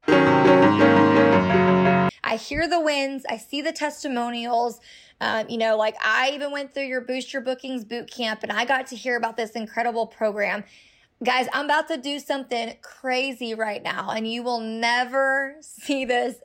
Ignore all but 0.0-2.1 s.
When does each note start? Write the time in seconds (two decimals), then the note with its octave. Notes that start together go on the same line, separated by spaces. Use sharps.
0.08 D#3 F#3 C#4
0.27 C3
0.44 D#3 F#3 C#4
0.62 G#2
0.79 D#3 A#3 C#4
0.96 G#2
1.14 D#3 A#3 C#4
1.33 F#2
1.50 C#3 F#3
1.68 F#2
1.85 C#3 F#3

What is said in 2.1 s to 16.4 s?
I hear the wins. I see the testimonials. Um, you know, like I even went through your Boost Your Bookings boot camp and I got to hear about this incredible program. Guys, I'm about to do something crazy right now, and you will never see this